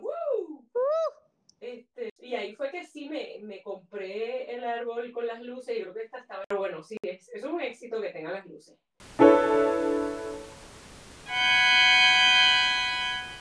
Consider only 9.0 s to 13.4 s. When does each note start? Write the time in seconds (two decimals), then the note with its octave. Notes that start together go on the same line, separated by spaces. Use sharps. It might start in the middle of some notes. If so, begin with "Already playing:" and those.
9.19 D4 E4 A4 B4 C#5
11.31 F#5 G#5 B5 G6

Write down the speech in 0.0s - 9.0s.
¡Woo! Este, y ahí fue que sí me, me compré el árbol con las luces y creo que esta estaba. Pero bueno, sí, es, es un éxito que tenga las luces.